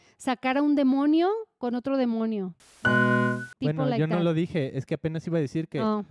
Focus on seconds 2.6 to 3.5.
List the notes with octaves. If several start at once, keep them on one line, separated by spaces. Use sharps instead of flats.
B2 G#3 F#6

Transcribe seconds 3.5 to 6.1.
Tipo bueno, like yo no lo dije, es que apenas iba a decir que Oh,